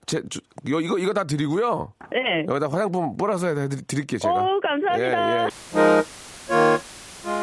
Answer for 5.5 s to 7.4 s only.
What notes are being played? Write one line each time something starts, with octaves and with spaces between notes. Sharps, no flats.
F3 G#3 D#4 A#4
D#3 A#3 F4 C#5
G#3 F4